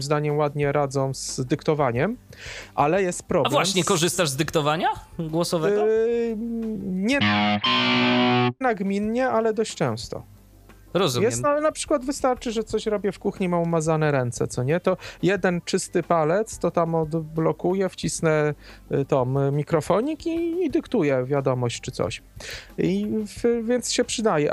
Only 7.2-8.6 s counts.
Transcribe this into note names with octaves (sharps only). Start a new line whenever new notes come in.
G#2
B2 C6